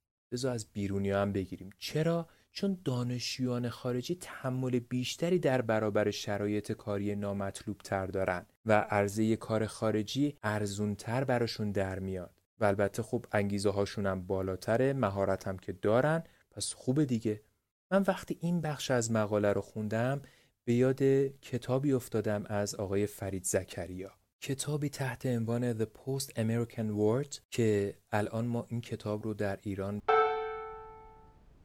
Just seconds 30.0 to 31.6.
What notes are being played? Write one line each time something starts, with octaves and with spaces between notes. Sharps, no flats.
A4 F#5 G5 E6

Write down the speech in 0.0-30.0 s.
بذار از بیرونی هم بگیریم. چرا؟ چون دانشجویان خارجی تحمل بیشتری در برابر شرایط کاری نامطلوب تر دارن و عرضه کار خارجی ارزونتر براشون در میاد. و البته خب انگیزه هاشون هم بالاتره مهارت هم که دارن. پس خوبه دیگه. من وقتی این بخش از مقاله رو خوندم به یاد کتابی افتادم از آقای فرید زکریا. کتابی تحت عنوان The Post American World که الان ما این کتاب رو در ایران